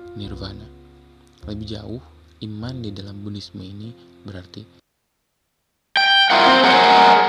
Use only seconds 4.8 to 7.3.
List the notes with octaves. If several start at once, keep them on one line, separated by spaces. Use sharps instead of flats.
G5
E4 F4 A#4 F#5
C4
G#4 A#4 F#5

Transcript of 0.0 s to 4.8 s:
nirvana. Lebih jauh, iman di dalam Buddhisme ini berarti